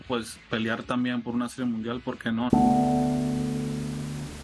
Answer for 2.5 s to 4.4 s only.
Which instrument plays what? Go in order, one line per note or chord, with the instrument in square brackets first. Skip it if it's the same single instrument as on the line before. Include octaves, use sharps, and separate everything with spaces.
[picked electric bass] D2 A3 B3